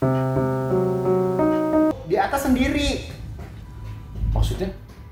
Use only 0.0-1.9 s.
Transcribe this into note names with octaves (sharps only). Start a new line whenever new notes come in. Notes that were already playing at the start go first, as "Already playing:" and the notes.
C3
C3
F#3
F#3
D#4
D#4